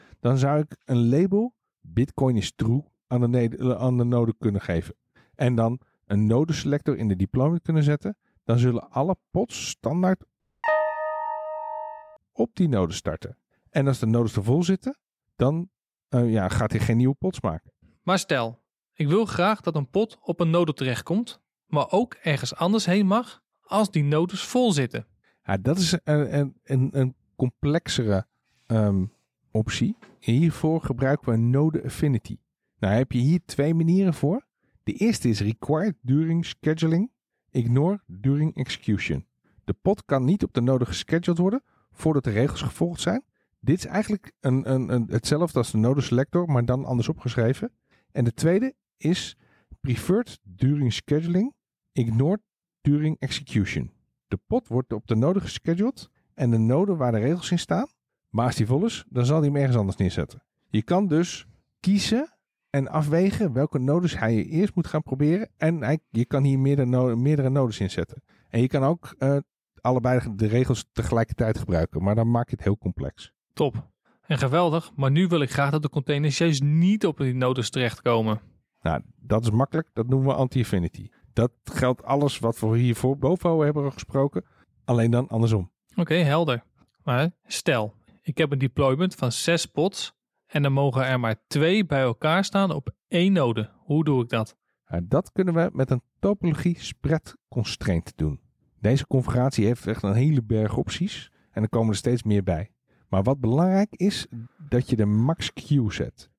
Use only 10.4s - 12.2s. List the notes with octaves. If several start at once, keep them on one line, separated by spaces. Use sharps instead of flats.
D#5 A5 A#5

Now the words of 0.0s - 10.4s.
dan zou ik een label bitcoin is true aan de, aan de node kunnen geven. En dan een node selector in de deployment kunnen zetten dan zullen alle pods standaard